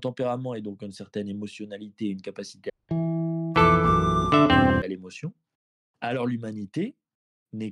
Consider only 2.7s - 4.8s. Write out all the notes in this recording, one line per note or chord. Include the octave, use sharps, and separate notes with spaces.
E3
B1 F2 E3 A4 D6
A#1 F#2 D6
D3 E5
E2 G2 B2 C4 C5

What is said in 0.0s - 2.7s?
tempérament et donc une certaine émotionnalité, une capacité